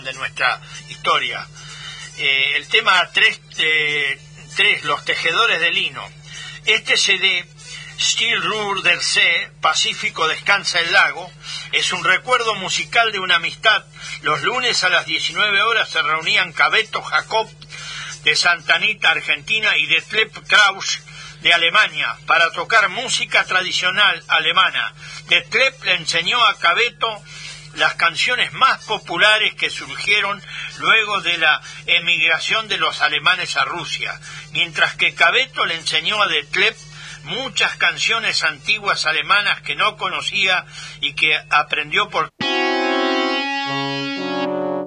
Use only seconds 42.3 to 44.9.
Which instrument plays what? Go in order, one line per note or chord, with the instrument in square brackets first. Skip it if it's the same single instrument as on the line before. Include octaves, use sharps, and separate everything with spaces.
[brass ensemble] C4 E4 F#4 [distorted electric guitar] C#4
[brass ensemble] C#3
C#3 F#3 D4